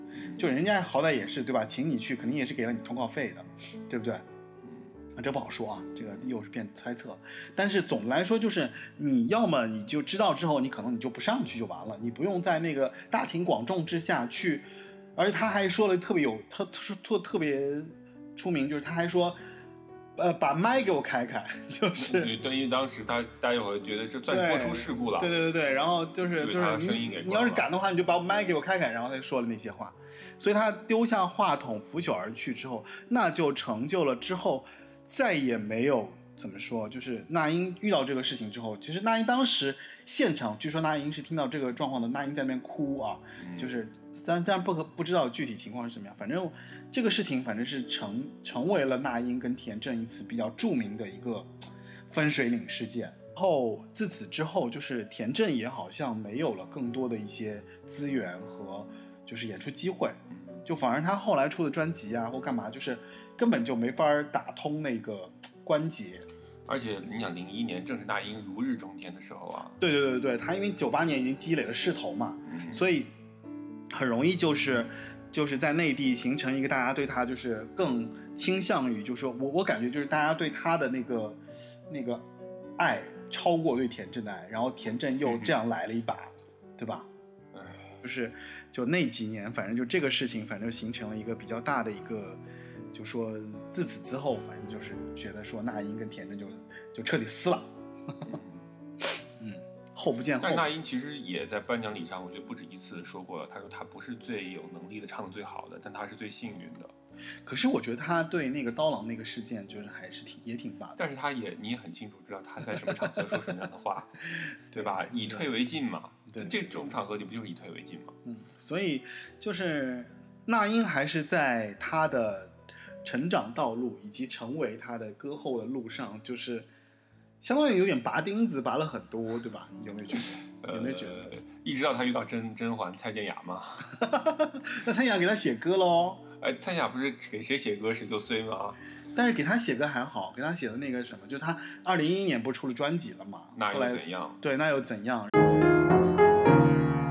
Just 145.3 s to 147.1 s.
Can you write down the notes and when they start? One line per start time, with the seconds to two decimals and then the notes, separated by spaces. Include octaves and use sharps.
145.34 F1 D#2 D#3 G#4
145.61 F4
145.89 F1 F2 F3 F#4
146.18 G#4
146.45 D#2 C#3 F3 A#3 A#4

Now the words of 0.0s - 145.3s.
嗯就人家好歹也是对吧，请你去肯定也是给了你通告费的，对不对？啊，这不好说啊，这个又是变猜测。但是总的来说，就是你要么你就知道之后，你可能你就不上去就完了，你不用在那个大庭广众之下去。而且他还说了特别有，他他说特特别出名，就是他还说，呃，把麦给我开开， 就是对对，因为当时他大家会觉得这算对播出事故了。对对对对，然后就是就是你你要是敢的话，你就把麦给我开开，然后他就说了那些话，所以他丢下话筒拂袖而去之后，那就成就了之后再也没有怎么说，就是那英遇到这个事情之后，其实那英当时现场，据说那英是听到这个状况的，那英在那边哭啊，嗯。就是但但不可不知道具体情况是怎么样，反正这个事情反正是成成为了那英跟田震一次比较著名的一个分水岭事件。后自此之后，就是田震也好像没有了更多的一些资源和就是演出机会，就反而他后来出的专辑啊或干嘛，就是根本就没法打通那个关节。而且你想，零一年正是那英如日中天的时候啊，对对对对对，他因为九八年已经积累了势头嘛，嗯所以很容易就是就是在内地形成一个大家对他就是更倾向于，就是说我我感觉就是大家对他的那个那个爱超过对田震的爱，然后田震又这样来了一把，对吧？唉，就是就那几年，反正就这个事情，反正形成了一个比较大的一个，就说自此之后，反正就是觉得说那英跟田震就就彻底撕了，嗯，后不见后但。那英其实也在颁奖礼上，我觉得不止一次说过了。他说他不是最有能力的，唱的最好的，但他是最幸运的。可是我觉得他对那个刀郎那个事件，就是还是挺也挺霸的。但是他也你也很清楚知道他在什么场合说什么样的话，对吧？以退为进嘛。对这种场合你不就是以退为进吗？嗯，所以就是那英还是在他的成长道路以及成为他的歌后的路上，就是相当于有点拔钉子，拔了很多，对吧？你有没有觉得？有没有觉得？呃，一直到他遇到甄甄嬛、蔡健雅嘛。那蔡健雅给他写歌喽，哎，蔡健雅不是给谁写歌谁就衰吗？但是给他写歌还好，给他写的那个什么，就他二零一一年不是出了专辑了嘛？那又后来怎样？对，那又怎样？